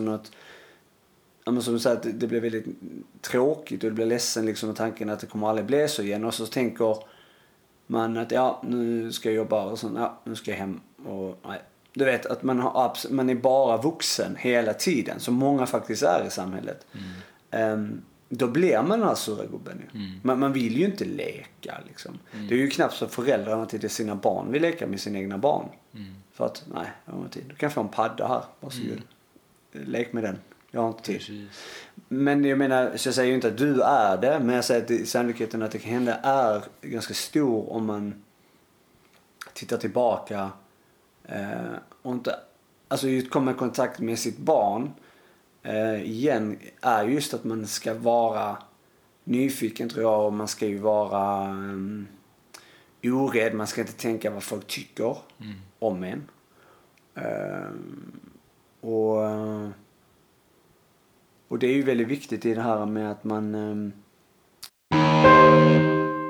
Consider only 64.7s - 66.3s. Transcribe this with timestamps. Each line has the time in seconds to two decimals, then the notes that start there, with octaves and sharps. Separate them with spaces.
64.92 D#2 D#4 B5
65.24 D#4 G4 C5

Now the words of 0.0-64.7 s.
något Ja, men som du säger, det- blev väldigt tråkigt och du blev ledsen liksom med tanken att det kommer aldrig bli så igen. Och så tänker man att ja, nu ska jag jobba och så, ja, nu ska jag hem och nej. Du vet att man, har, abs- man är bara vuxen hela tiden, som många faktiskt är i samhället. Ehm, då blir man den här sura gubben ju. Mm. Man, man vill ju inte leka liksom. Det är ju knappt så föräldrarna till sina barn vill leka med sina egna barn. Mm. För att, nej, jag har inte tid. Du kan få en padda här, varsågod. Lek med den. Jag har inte tid. Precis. Men jag menar, så jag säger ju inte att du är det, men jag säger att sannolikheten att det kan hända är ganska stor om man tittar tillbaka eh, och inte, alltså just komma i kontakt med sitt barn eh, igen är just att man ska vara nyfiken tror jag och man ska ju vara um, orädd, man ska inte tänka vad folk tycker Mm. om en. Eh, och, och det är ju väldigt viktigt i det här med att man ehm,